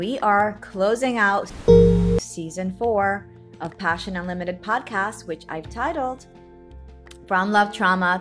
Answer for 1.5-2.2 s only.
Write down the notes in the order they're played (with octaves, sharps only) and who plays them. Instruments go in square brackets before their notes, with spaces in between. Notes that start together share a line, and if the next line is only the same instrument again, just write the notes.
[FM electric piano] A1 G#2 F3 G#4 A#4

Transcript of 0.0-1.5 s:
we are closing out